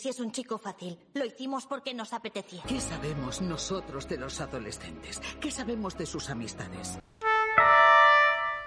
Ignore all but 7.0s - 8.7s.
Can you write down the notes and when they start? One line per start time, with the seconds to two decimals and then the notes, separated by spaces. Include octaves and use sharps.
7.24 A4
7.58 D5 E5 A#5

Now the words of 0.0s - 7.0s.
si es un chico fácil? Lo hicimos porque nos apetecía. ¿Qué sabemos nosotros de los adolescentes? ¿Qué sabemos de sus amistades